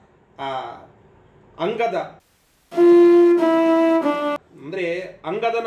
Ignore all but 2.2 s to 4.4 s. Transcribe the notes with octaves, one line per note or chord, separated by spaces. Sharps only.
F4
E4
D4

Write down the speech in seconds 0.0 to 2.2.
ಆ, ಅಂಗದ,